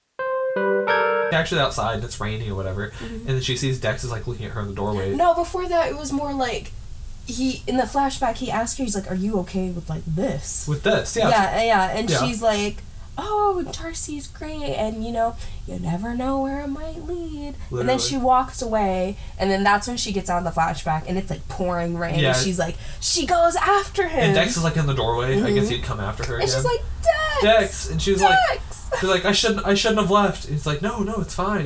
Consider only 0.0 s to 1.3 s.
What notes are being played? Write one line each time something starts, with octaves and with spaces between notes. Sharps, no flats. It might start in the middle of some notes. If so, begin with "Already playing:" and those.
C5
G3 B4
A4 A#4 D5 G6 G#6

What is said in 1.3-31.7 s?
actually outside and it's raining or whatever, and then she sees Dex is like looking at her in the doorway. No, before that, it was more like he in the flashback. He asked her, he's like, "Are you okay with like this?" With this, yeah, yeah, yeah, and Yeah. she's like, "Oh, Darcy's great, and you know, you never know where it might lead." And then she walks away, and then that's when she gets out of the flashback, and it's like pouring rain. Yeah. And she's like, she goes after him, And Dex is like in the doorway. I guess Mhm. he'd come after her and again. she's like, Dex, Dex, and she's like, Dex. She's like, I shouldn't, I shouldn't have left. And he's like, no, no, it's fine.